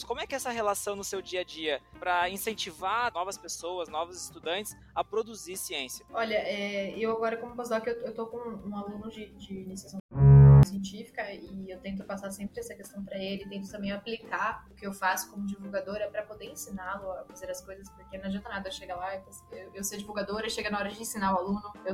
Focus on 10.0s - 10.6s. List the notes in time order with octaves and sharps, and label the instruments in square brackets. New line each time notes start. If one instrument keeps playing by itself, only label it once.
[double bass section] C#2 C#3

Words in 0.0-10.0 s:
Como é que é essa relação no seu dia a dia para incentivar novas pessoas, novos estudantes a produzir ciência? Olha, é, eu agora como pós-doc, eu, eu tô com um aluno de, de iniciação